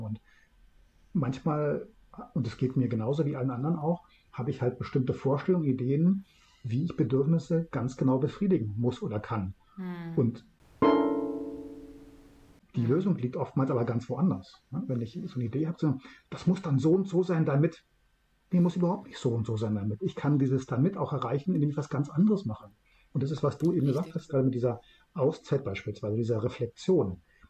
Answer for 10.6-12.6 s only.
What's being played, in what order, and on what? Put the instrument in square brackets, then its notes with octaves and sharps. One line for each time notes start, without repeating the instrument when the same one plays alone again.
[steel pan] C#4 D4 E4 A4 A#4 C6